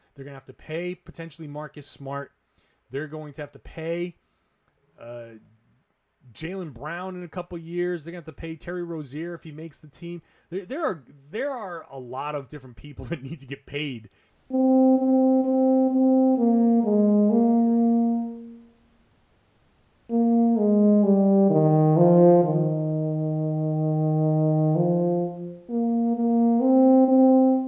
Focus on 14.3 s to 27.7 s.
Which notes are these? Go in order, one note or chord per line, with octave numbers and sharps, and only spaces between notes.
C4
C4
C4
C4
A#3
G#3
A#3
A#3
G#3
G3
D#3
F3
D#3
F3
A#3
A#3
C4
C4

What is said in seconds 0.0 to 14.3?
They're going to have to pay potentially Marcus Smart. They're going to have to pay uh, Jaylen Brown in a couple years. They're going to have to pay Terry Rozier if he makes the team. There, there are there are a lot of different people that need to get paid.